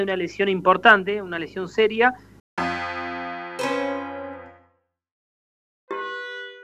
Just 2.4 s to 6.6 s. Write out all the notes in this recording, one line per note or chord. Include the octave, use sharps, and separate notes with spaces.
F2 F3
C#4 B4 C5
G4 B4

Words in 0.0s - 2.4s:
una lesión importante, una lesión seria,